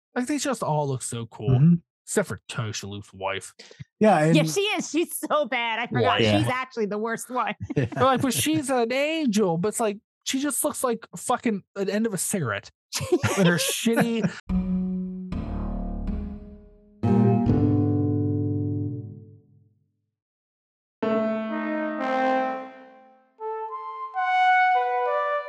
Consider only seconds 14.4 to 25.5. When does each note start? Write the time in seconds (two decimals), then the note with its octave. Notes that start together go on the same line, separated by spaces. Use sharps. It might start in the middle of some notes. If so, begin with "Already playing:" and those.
14.49 F#3
15.32 D1
16.07 G#3
17.03 A#2 G3
17.46 G#2 B2 D3
21.03 A3
21.50 D#4
22.00 C4
23.41 A4
23.71 C6
24.16 F#5
24.75 B4
25.06 D5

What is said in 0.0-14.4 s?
Like they just all look so cool, Mhm. except for Tony Shalhoub's wife. Yeah, and yeah, she is. She's so bad. I forgot. Yeah. She's actually the worst one. But like, but she's an angel. But it's like she just looks like fucking an end of a cigarette in her shitty